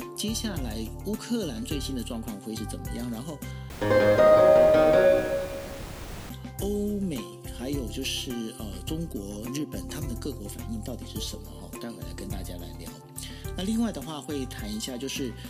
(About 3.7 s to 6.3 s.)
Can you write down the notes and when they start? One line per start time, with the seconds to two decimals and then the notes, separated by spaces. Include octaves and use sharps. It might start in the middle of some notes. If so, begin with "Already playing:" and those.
3.81 G#2
3.90 C5
4.00 G#2
4.18 D#3 D#5
4.37 F#3
4.56 E2
4.74 D#3
4.93 F#3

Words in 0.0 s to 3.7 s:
接下来乌克兰最新的状况会是怎么样？然后